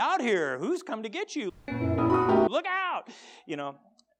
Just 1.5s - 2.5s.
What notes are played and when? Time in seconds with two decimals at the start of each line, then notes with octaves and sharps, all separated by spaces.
1.68 A#2 B3 C#4
1.80 F#2 E4
1.98 A#1 E4 D#6
2.10 F#4 B5 D#6
2.29 A3 D#4 G4 A#4